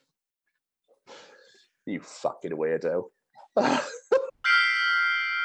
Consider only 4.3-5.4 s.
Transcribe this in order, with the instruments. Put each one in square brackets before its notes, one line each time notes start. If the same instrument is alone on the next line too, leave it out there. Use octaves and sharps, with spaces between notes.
[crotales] E6 F6 G6 B6 C7 D7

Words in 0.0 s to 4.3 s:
You fucking weirdo.